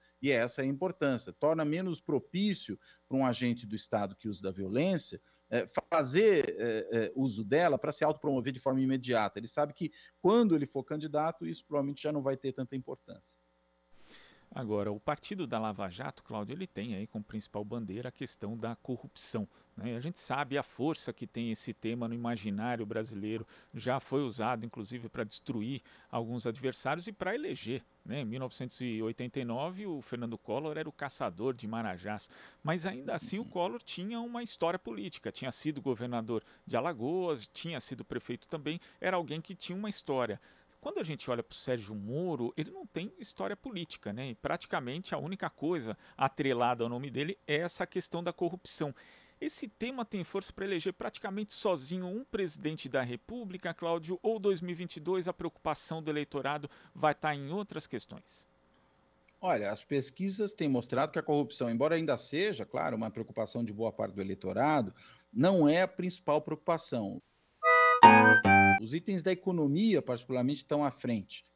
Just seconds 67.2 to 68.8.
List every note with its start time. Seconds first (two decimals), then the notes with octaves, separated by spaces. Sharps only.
67.63 B4 E5 D#6
68.03 A2 B3 G#5 A#5
68.24 G6
68.45 G2 G5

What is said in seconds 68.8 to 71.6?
Os itens da economia, particularmente, estão à frente.